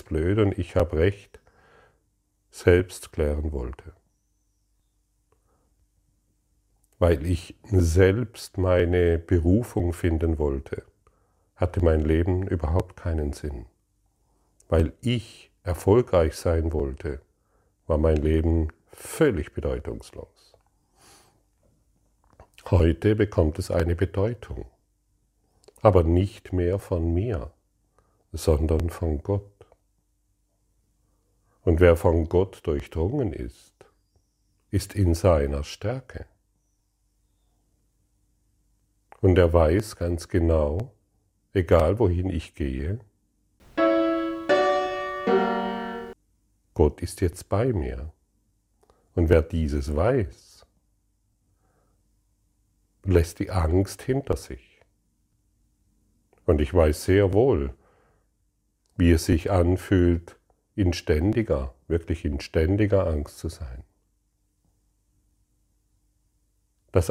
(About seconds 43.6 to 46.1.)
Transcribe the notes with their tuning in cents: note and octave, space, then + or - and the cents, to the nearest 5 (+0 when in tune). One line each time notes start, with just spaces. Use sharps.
E4 +0 C#5 +0
F#4 -5 D5 -20
G3 -20 A#3 +0 F#4 +20